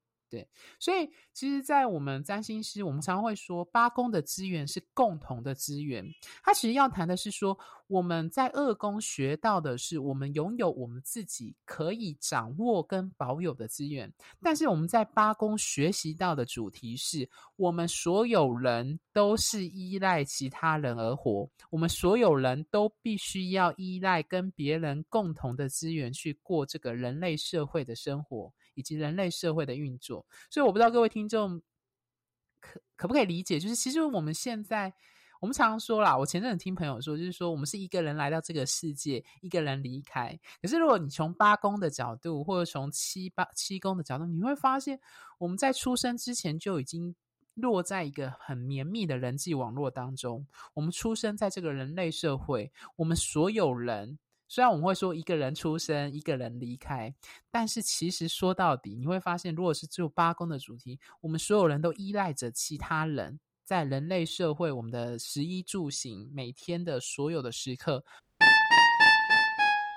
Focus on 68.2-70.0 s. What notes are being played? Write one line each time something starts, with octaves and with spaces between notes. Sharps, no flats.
A5
A#5
A5
A5
G#5